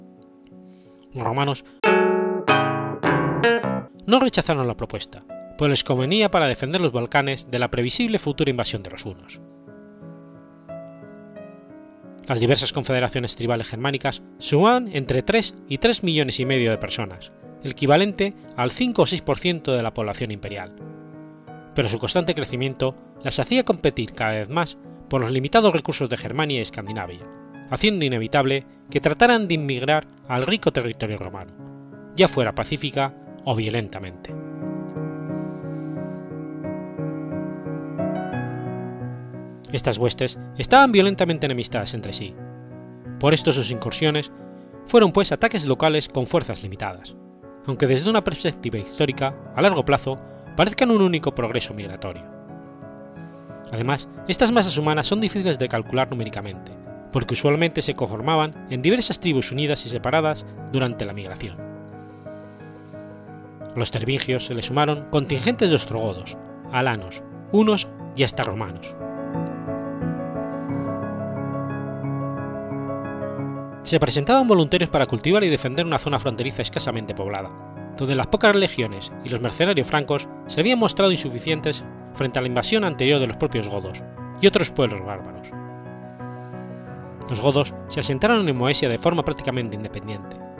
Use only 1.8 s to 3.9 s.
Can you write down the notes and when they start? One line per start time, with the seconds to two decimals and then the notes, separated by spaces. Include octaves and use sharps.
1.84 F#3 G#3 A4
2.48 A2 C#3 D#5 F#5 G5
3.03 A1 D2 A2 C#3
3.44 A#3
3.63 C2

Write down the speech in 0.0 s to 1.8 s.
Los romanos